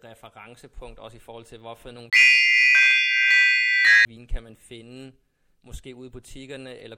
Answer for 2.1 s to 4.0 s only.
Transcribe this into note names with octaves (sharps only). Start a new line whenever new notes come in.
B6 C7 D7 D#7 F7
G6
B6
G#6 A#6